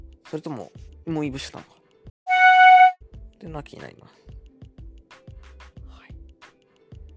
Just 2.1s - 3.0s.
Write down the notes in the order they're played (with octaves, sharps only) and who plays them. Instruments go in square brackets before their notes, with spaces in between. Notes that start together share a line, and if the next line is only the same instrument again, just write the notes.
[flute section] F#5